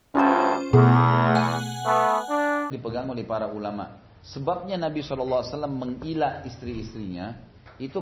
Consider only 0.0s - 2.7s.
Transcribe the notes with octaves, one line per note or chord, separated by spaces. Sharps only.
D2 G2 C#4 F4 C5
E2 B2 A3 B3 G#4
F#5 G#5 F#6
A3 B3
D4